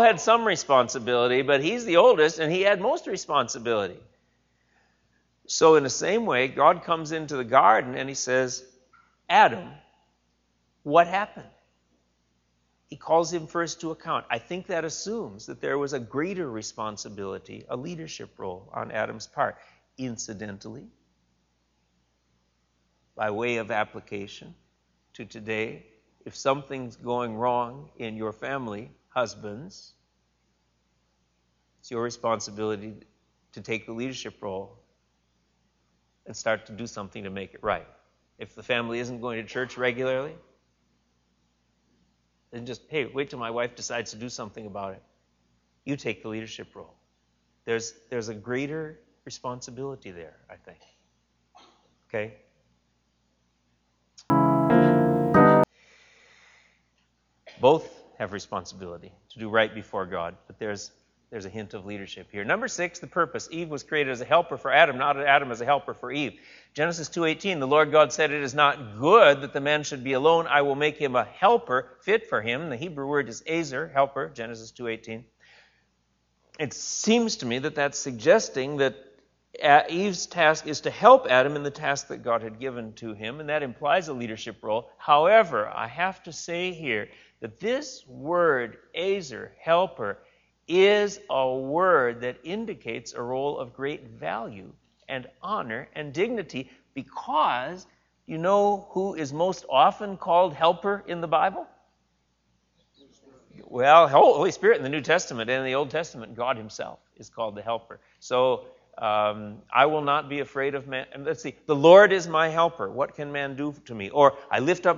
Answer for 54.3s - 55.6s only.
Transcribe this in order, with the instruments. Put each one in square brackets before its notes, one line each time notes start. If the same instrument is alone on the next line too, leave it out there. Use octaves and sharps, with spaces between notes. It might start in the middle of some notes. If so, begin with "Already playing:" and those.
Already playing: [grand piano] C#3 E3 G#3 C#4 [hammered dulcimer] E4
[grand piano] D3 F3 A#3
[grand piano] D3 G3 B3 D4 [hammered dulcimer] D#4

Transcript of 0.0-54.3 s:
had some responsibility, but he's the oldest and he had most responsibility. So, in the same way, God comes into the garden and he says, Adam, what happened? He calls him first to account. I think that assumes that there was a greater responsibility, a leadership role on Adam's part. Incidentally, by way of application to today, if something's going wrong in your family, husbands, it's your responsibility to take the leadership role and start to do something to make it right. If the family isn't going to church regularly, then just, hey, wait till my wife decides to do something about it. You take the leadership role. There's, there's a greater responsibility there, I think. Okay?